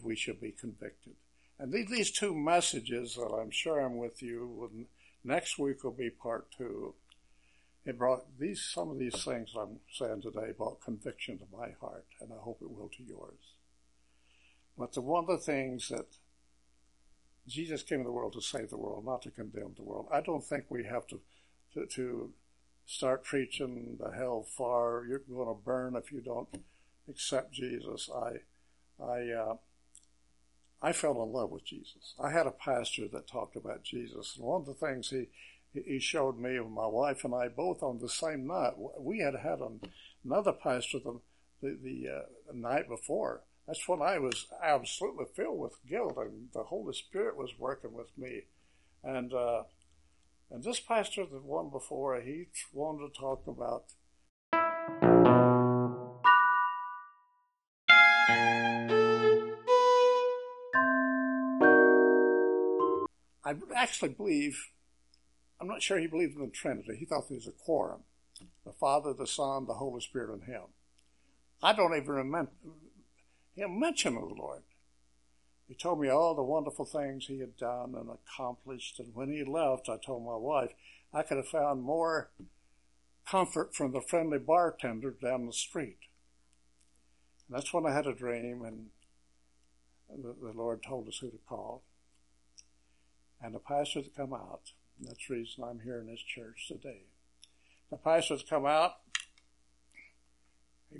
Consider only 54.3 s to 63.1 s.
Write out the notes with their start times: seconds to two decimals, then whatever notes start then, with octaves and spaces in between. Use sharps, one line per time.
54.53 E4
55.02 A#1
55.25 B2
56.24 B5 D6 F#6 A#6 F7
57.90 F5 G#5
58.29 A#2
58.88 A4
59.68 B4
60.73 C4 D#5 E5 C6 G6 A6
61.61 D#4 F#4 A#4 D5 G6
62.80 E4 G4 C6